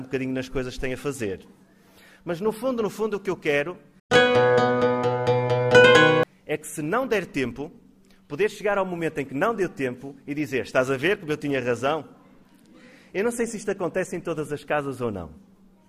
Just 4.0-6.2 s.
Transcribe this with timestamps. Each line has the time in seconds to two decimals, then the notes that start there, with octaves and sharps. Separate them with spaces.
4.11 B3 B4 C#5
4.35 B2
4.58 B3
4.81 B2
5.03 B2
5.27 B2
5.50 B2
5.71 B2 B4
5.84 C5
5.95 D#3 B4 C#5